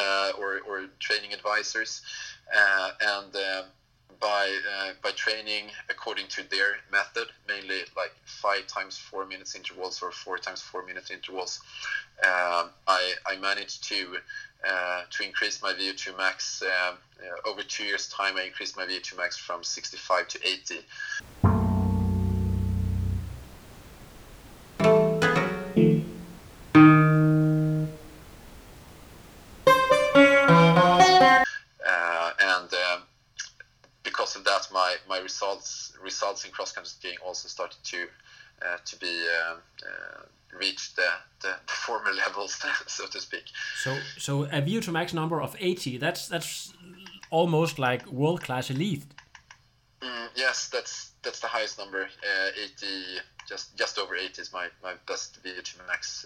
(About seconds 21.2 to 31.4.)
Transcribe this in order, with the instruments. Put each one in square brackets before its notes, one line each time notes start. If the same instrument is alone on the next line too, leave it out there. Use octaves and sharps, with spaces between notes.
[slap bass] B1 F#2 A3 A#3
[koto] E3 A3 [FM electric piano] G3
[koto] B3 G#4 B4
F#3 A#4
[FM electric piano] D#3 F3 A3
[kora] D#3
[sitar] C5
D5
C#4
E3
F3
F#4
C4